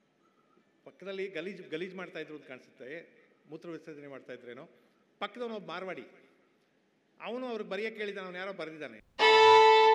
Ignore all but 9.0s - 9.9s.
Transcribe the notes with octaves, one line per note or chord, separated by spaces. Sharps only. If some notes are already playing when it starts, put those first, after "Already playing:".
A4 B5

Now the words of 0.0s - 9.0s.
ಪಕ್ಕದಲ್ಲಿ ಗಲೀಜು ಗಲೀಜು ಮಾಡ್ತಾ ಇದ್ರು ಅಂತ ಕಾಣಿಸುತ್ತೆ. ಮೂತ್ರ ವಿಸರ್ಜನೆ ಮಾಡ್ತಾ ಇದ್ರೇನೋ? ಪಕ್ಕದವನು ಒಬ್ಬ ಮಾರ್ವಾಡಿ. ಅವನು ಅವ್ರಿಗೆ ಬರೆಯೋಕ್ಕೆ ಕೇಳಿದ್ದಾನೆ ಅವನು ಯಾರೋ ಬರೆದಿದ್ದಾನೆ.